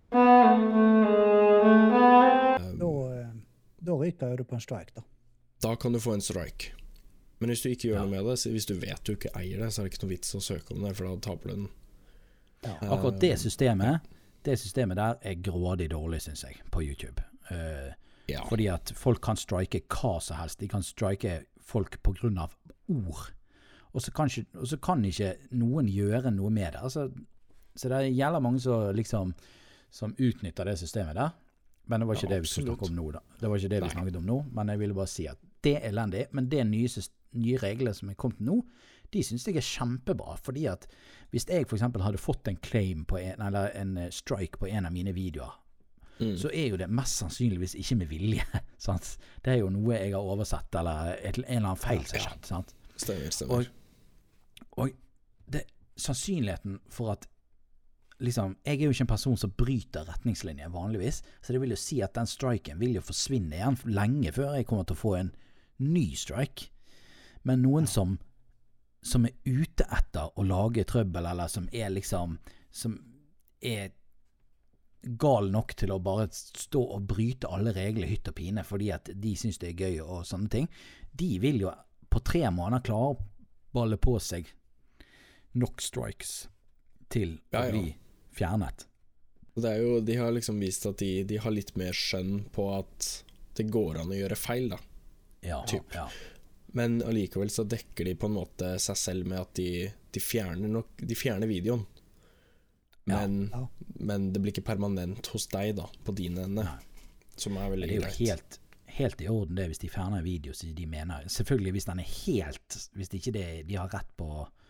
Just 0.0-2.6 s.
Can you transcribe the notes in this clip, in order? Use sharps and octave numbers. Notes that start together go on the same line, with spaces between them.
B3
A3
A3
G#3
A3
B3
C4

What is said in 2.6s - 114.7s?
Da, da ryker du på en strike, da. da kan du få en strike. Men hvis du ikke gjør Ja. noe med det, hvis du vet du ikke eier det, så er det ikke noe vits å søke om det, for da taper du den. Ja. Akkurat det systemet, det systemet der er grådig dårlig, syns jeg, på YouTube. Uh, Ja. Fordi at folk kan strike hva som helst. De kan strike folk av ord. Og så kan ikke, og så kan ikke noen gjøre noe med det. Altså, så det gjelder mange som liksom som utnytter det systemet der. Men det var ikke Ja, det vi snakket om nå, da. Det var ikke det vi Nei. snakket om nå, men jeg ville bare si at det er elendig. Men det nye, sys- nye reglene som er kommet nå, de syns jeg er kjempebra. Fordi at hvis jeg f.eks. hadde fått en claim på en, eller en eh, strike på en av mine videoer, Mm. så er jo det mest sannsynligvis ikke med vilje. Sant? Det er jo noe jeg har oversett, eller et, en eller annen feil som har skjedd. Stemmer, stemmer. Og, og det, sannsynligheten for at liksom, Jeg er jo ikke en person som bryter retningslinjer vanligvis, så det vil jo si at den striken vil jo forsvinne igjen lenge før jeg kommer til å få en ny strike. Men noen som, som er ute etter å lage trøbbel, eller som er liksom Som er gal nok til å bare stå og bryte alle regler hytt og pine fordi at de syns det er gøy og sånne ting, de vil jo på tre måneder klare å balle på seg nok strikes til å Ja, ja. bli fjernet. Det er jo, de har liksom vist at de, de har litt mer skjønn på at det går an å gjøre feil, da. Ja, Typ. ja. Men allikevel så dekker de på en måte seg selv med at de, de fjerner nok De fjerner videoen. Men, ja. men det blir ikke permanent hos deg, da, på din ende. Som er veldig greit. Det er jo helt, helt i orden det hvis de fjerner en video som de mener Selvfølgelig hvis den er helt Hvis ikke det, de har rett på